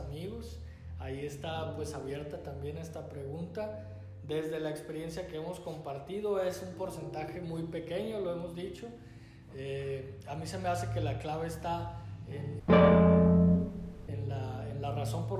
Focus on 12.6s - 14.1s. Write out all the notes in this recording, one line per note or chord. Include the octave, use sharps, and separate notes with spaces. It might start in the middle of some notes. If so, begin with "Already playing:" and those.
F2 G#3 A3 D5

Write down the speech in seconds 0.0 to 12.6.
amigos. Ahí está pues abierta también esta pregunta. Desde la experiencia que hemos compartido es un porcentaje muy pequeño, lo hemos dicho. Eh, a mí se me hace que la clave está en,